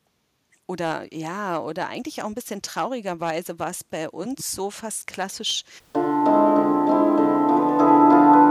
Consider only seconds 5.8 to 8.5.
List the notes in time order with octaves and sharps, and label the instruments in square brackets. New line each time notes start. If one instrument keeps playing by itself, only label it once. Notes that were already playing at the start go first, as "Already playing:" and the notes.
[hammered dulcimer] D3 F4
G#3 C4 E4
D3
G#3 C4 E4
D3
F3 B3
B4
A4
D3 E4 G#4
F3 B3 F4 A4
B4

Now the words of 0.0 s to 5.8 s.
oder ja, oder eigentlich auch ein bisschen traurigerweise war es bei uns so fast klassisch,